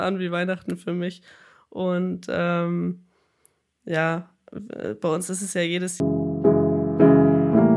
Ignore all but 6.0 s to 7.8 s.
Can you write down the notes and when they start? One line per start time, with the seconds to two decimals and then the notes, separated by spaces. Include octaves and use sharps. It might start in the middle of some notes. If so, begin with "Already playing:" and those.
Already playing: F#2 C#3 E3 G#3
6.44 F#2 C#3 E3 G#3
6.99 F#2 C#3 E3 G#3
7.53 A2 E3 G3 A#3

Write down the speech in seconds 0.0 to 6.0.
an wie Weihnachten für mich. Und ähm, ja, bei uns ist es ja jedes